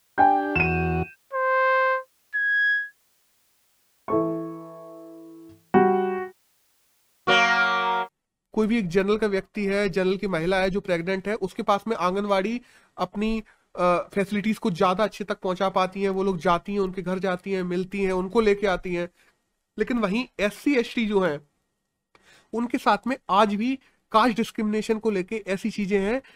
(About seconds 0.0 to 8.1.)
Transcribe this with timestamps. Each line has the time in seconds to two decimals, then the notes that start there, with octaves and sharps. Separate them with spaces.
0.18 D4 G4 G5 G#5 G6
0.55 E2 F#4 D#7 E7
1.33 C5
2.35 G#6
4.08 E3 A4 C#6
5.74 G3 F#4
7.27 F#3 A#3 F#4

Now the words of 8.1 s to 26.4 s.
कोई भी एक जनरल का व्यक्ति है जनरल की महिला है जो प्रेग्नेंट है, उसके पास में आंगनवाड़ी अपनी फैसिलिटीज़ को ज़्यादा अच्छे तक पहुँचा पाती हैं। वो लोग जाती हैं, उनके घर जाती हैं, मिलती हैं, उनको लेके आती हैं। लेकिन वहीं एस सी जो है, उनके साथ में आज भी कास्ट डिस्क्रिमिनेशन को लेके ऐसी चीज़ें हैं